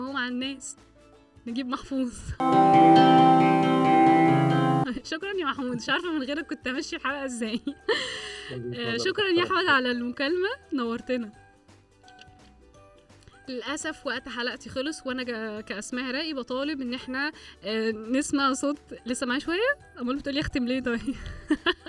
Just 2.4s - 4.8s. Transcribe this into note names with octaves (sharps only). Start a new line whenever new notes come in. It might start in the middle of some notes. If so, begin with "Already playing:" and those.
Already playing: E3 C4 F#5
G3
E3
C4 G5 A5
C4
G3
C4
E3
E3
C#3
C4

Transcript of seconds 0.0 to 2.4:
أهو مع الناس. نجيب محفوظ.